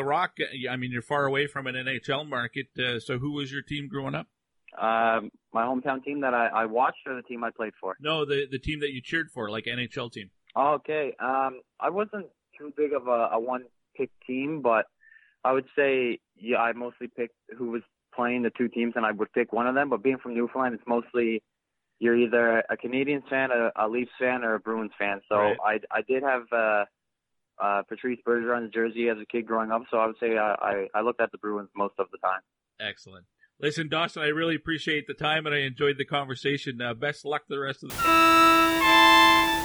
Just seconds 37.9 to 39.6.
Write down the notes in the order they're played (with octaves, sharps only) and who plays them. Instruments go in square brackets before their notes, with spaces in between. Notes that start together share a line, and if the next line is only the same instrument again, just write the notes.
[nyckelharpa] E4 A#5 [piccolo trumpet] E6
[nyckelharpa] E4 A5 [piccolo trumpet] C6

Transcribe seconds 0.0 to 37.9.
Rock, I mean, you're far away from an NHL market. Uh, so, who was your team growing up? Um, my hometown team that I, I watched, or the team I played for? No, the the team that you cheered for, like NHL team. Okay. Um, I wasn't too big of a, a one pick team, but I would say yeah, I mostly picked who was playing the two teams, and I would pick one of them. But being from Newfoundland, it's mostly you're either a Canadiens fan, a, a Leafs fan, or a Bruins fan. So right. I I did have uh, uh, Patrice Bergeron's jersey as a kid growing up, so I would say I, I I looked at the Bruins most of the time. Excellent. Listen, Dawson, I really appreciate the time and I enjoyed the conversation. Uh, best luck the rest of